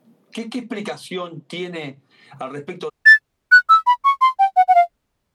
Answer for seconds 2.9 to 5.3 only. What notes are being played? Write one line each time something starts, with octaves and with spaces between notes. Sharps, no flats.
A6
F#6
E6
B5
C#6
C6
G5
F#5
F#5
F5